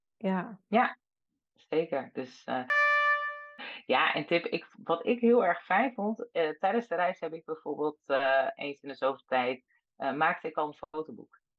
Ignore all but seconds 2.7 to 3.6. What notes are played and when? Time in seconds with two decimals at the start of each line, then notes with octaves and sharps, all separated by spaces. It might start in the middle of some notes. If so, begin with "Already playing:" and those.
Already playing: D5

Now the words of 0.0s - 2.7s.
Ja. Ja, zeker. Dus